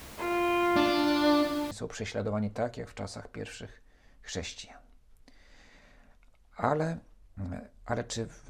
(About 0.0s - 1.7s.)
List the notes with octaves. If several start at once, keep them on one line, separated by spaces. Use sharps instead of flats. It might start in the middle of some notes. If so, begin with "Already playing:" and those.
F4
D4